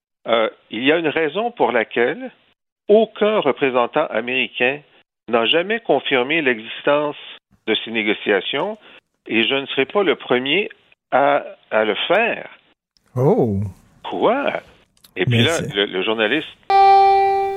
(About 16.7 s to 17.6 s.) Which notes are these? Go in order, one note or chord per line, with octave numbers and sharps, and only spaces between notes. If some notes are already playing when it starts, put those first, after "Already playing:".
Already playing: G4